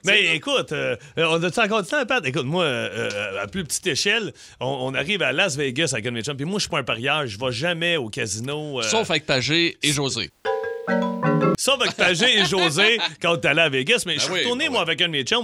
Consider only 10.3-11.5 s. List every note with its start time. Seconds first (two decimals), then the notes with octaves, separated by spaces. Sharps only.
10.45 A4 A#4 C5 G5 B5
10.64 A#4
10.88 F#3 A#3 A#4 C#5 D5 A#5
11.02 B5
11.23 D#3 E3 A#3 D4 G#4 C#5
11.41 E3 F#3 E4 G4 G#4 C5